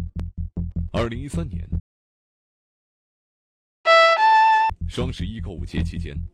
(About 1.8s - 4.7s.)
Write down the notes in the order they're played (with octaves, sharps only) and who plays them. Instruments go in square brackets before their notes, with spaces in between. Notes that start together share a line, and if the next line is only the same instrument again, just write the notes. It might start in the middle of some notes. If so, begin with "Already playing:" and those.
[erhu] E5
A5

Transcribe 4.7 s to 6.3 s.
双十一购物节期间，